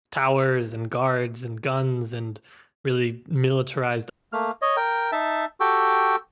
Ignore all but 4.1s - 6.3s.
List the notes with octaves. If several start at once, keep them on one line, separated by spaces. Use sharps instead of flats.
A3 A#3 F6
C#5 D#5
A#4 G5
D#4 E5 A5
F#4 G4 A4 G5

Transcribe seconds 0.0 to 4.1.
towers and guards and guns and really militarized